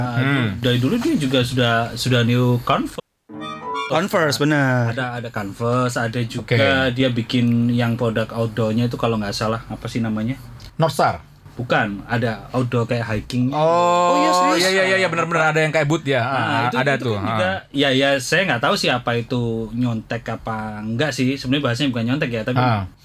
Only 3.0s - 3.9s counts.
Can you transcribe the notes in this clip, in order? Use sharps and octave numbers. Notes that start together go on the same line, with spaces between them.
D#2 A2
D#5 D6
F#2 A4 B4 B5
C#6 D6 F6